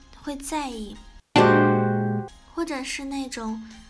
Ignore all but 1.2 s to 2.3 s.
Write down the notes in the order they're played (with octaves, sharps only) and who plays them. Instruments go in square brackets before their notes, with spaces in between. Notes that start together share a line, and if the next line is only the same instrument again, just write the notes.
[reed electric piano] A#2 G#3 G6 [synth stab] D4 [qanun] F#4 G4 C5